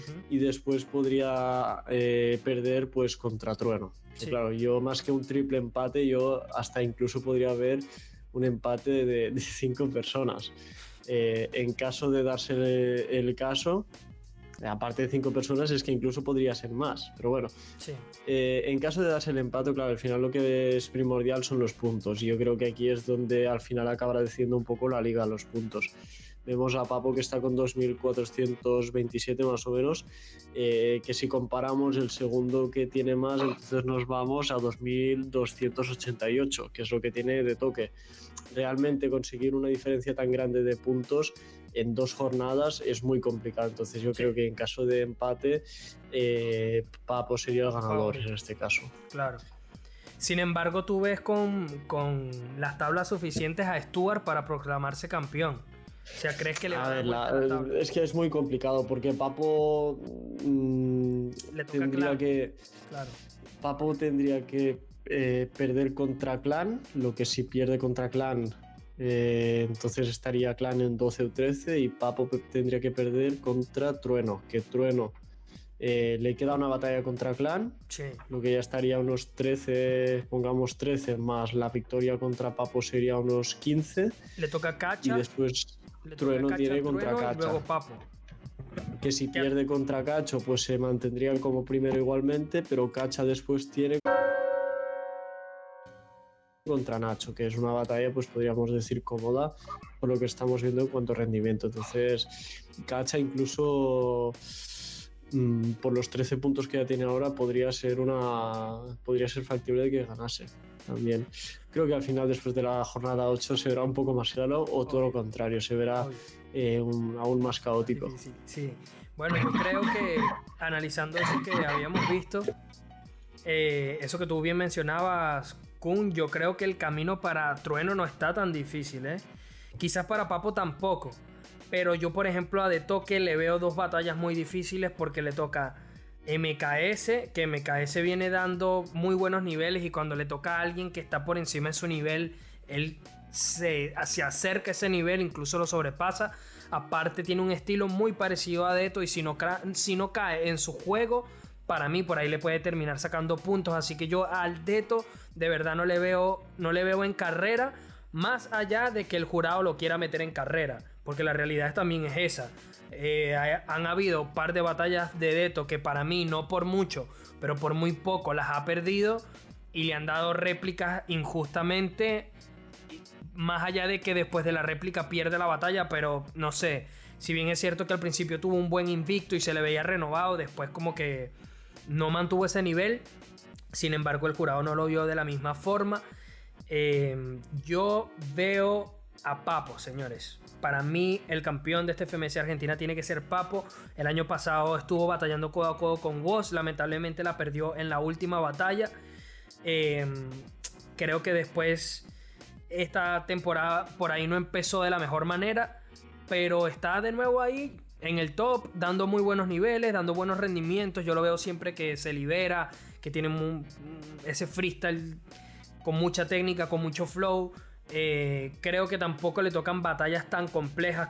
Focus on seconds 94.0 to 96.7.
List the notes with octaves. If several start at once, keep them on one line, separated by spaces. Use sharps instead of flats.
C5 C#5 F#5 A#5 E6 G6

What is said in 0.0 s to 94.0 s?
y después podría eh, perder pues contra Trueno. Claro, yo más que un triple empate, yo hasta incluso podría ver un empate de, cinco personas. Eh, en caso de darse el caso, aparte de cinco personas, es que incluso podría ser más. Pero bueno, eh, en caso de darse el empate, claro, al final lo que es primordial son los puntos. Y yo creo que aquí es donde al final acabará diciendo un poco la liga los puntos. Vemos a Papo que está con 2.427 más o menos, eh, que si comparamos el segundo que tiene más, entonces nos vamos a 2.288, que es lo que tiene de toque. Realmente conseguir una diferencia tan grande de puntos en dos jornadas es muy complicado. Entonces yo creo que en caso de empate, eh, Papo sería el ganador en este caso. Claro. Sin embargo, tú ves con, con, las tablas suficientes a Stuart para proclamarse campeón. O sea, ¿crees que le va a, dar Es que es muy complicado porque Papo mm, tendría que... Claro. Papo tendría que eh, perder contra Clan, lo que si pierde contra Clan eh, entonces estaría Clan en 12 o 13 y Papo tendría que perder contra Trueno, que Trueno eh, le queda una batalla contra Clan, lo que ya estaría unos 13, pongamos 13, más la victoria contra Papo sería unos 15. Le toca Cacha. Y después Trueno tiene contra Cacha. Y luego Papo que si pierde contra Cacho, pues se mantendría como primero igualmente, pero Cacha después tiene